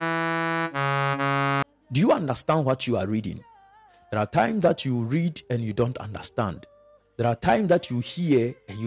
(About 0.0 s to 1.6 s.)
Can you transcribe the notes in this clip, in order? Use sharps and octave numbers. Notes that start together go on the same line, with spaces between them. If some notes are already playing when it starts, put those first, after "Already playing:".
Already playing: E3
C#3
C#3